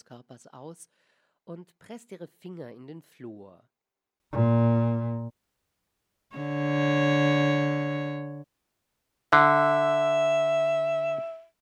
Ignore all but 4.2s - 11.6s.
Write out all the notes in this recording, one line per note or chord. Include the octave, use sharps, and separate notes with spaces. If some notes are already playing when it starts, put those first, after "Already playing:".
A#2
D3 C#5
D3 E5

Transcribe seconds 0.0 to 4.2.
Körpers aus und presste ihre Finger in den Flur.